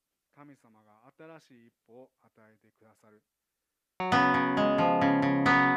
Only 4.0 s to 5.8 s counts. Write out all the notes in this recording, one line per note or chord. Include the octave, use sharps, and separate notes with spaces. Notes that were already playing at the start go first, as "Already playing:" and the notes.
Already playing: F#3
C#3 B3
C#3
G#3
F3
C#3
C#3
F#3 B3